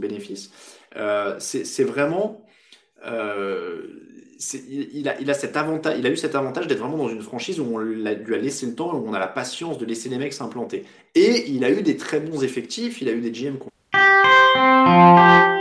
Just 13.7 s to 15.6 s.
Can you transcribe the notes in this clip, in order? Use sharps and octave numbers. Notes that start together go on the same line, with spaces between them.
G4
C5
C4
F3
G4